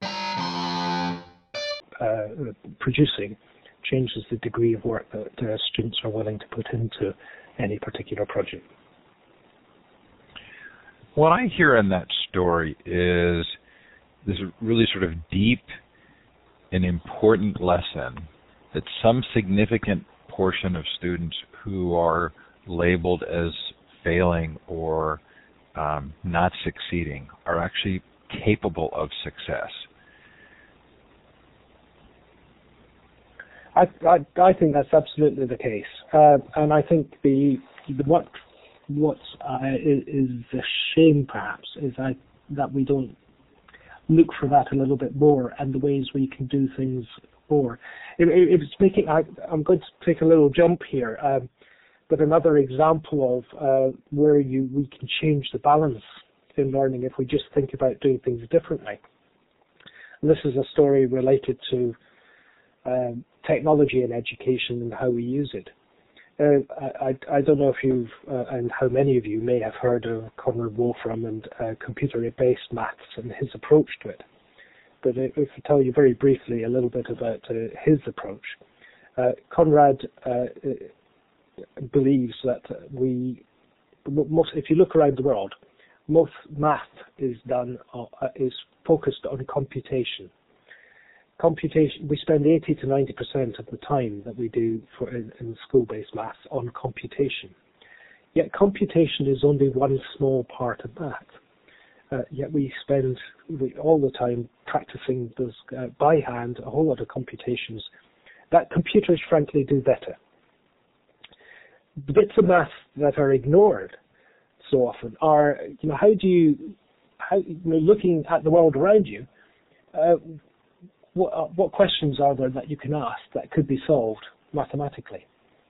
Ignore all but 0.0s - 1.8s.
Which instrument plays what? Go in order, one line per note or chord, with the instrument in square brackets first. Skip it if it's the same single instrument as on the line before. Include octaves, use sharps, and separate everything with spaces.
[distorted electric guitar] G3 A#5
F2 C6
D5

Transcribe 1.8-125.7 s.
uh, producing, changes the degree of work that uh, students are willing to put into any particular project. What I hear in that story is this really sort of deep and important lesson that some significant portion of students who are labeled as failing or um, not succeeding are actually capable of success. I, I, I think that's absolutely the case, uh, and I think the, the what what uh, is, a shame perhaps is I, that we don't look for that a little bit more and the ways we can do things more. It, it, it's making I, am going to take a little jump here. Um, but another example of uh, where you we can change the balance in learning if we just think about doing things differently. And this is a story related to um, technology in education and how we use it. Uh, I, I, don't know if you've, uh, and how many of you may have heard of Conrad Wolfram and uh, computer-based maths and his approach to it. But if I tell you very briefly a little bit about uh, his approach, uh, Conrad uh, believes that we, most, if you look around the world, most math is done is focused on computation. Computation. We spend 80 to 90 percent of the time that we do for in, in school-based maths on computation. Yet computation is only one small part of math. Uh, yet we spend we, all the time practicing uh, by hand a whole lot of computations that computers frankly do better the bits of math that are ignored so often are, you know, how do you, how, you know, looking at the world around you, uh, what, uh, what questions are there that you can ask that could be solved mathematically?